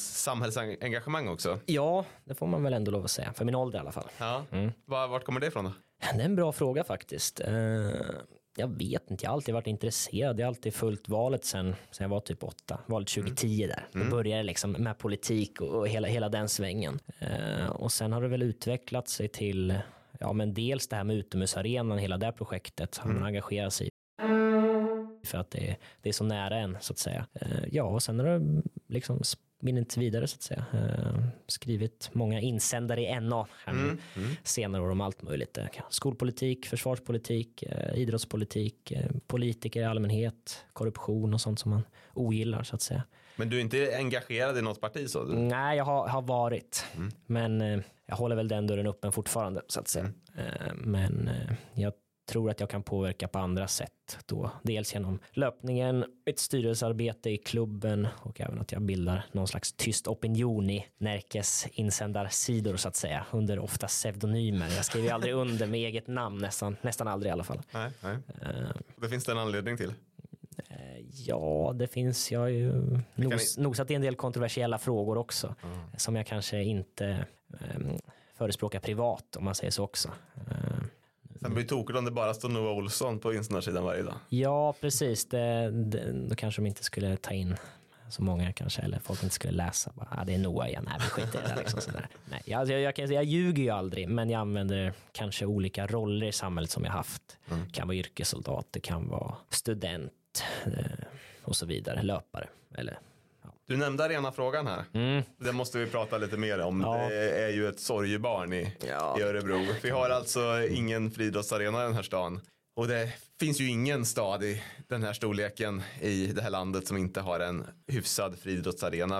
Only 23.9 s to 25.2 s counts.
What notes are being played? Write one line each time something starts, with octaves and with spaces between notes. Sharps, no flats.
A3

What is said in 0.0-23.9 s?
samhällsengagemang också. ja, det får man väl ändå lov att säga, för min ålder i alla fall. Ja. Mm. Var, vart kommer det ifrån då? Det är en bra fråga faktiskt. Eh, Jag vet inte, jag har alltid varit intresserad. Jag har alltid följt valet sen, sen jag var typ åtta. Valet 2010 där. Då började det liksom med politik och, och hela, hela den svängen. Eh, och sen har det väl utvecklat sig till Ja men dels det här med utomhusarenan, hela det projektet har man engagerat sig i